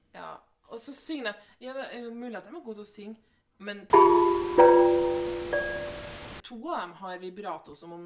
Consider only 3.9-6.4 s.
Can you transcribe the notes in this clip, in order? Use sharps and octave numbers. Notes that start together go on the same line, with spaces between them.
F4 G4 G#4 E5 A5 B5
F4 B4 C#5 D5 G5 A#5
D5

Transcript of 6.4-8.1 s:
to av dem har vibrato som om